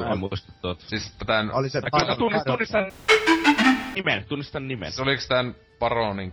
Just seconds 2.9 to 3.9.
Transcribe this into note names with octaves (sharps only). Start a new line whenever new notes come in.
A4
E4
D4
A3
C4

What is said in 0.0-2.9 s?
Mä en muista tuota. Siis tän... Oli se Kyllä Paro- tunnistan,